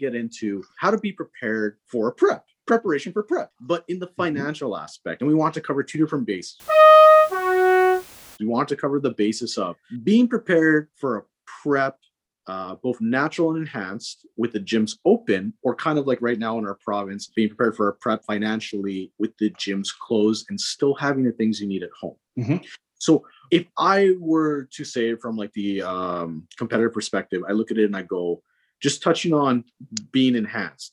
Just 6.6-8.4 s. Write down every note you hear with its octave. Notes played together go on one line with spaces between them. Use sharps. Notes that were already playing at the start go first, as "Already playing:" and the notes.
D#5
F#4